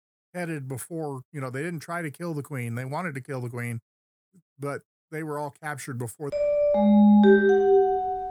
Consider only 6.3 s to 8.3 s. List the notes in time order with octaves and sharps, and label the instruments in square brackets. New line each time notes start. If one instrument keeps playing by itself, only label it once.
[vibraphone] D5
G#3
G4
F#5